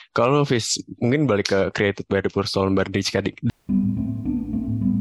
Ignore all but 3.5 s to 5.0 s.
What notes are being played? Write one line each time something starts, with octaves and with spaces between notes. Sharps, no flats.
G3 B3
A2
A3 C4
A1 B3 D4
A3 C4
A2
G3 B3